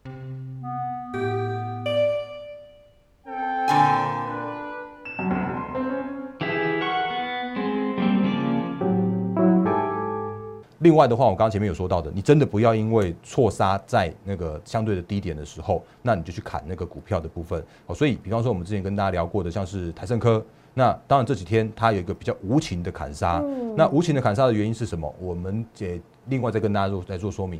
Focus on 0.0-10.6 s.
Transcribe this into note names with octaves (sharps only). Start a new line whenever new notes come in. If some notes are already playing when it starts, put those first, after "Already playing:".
C3
B3
A2 B3 G4
D5
C4 A4 G5
A#2 D3 G#5
D4 B4
E7
F#2
D2
E1
C6
C4
C#4
E3 G4 G#4 E5
A#4 F#5 C#6
B3
G#3 C4
G3 A#3 C4
C#3 F3 A#3 D5
A2 F#3 C4 G4
F#3 E4
G#2 G4 A4 G#5 D6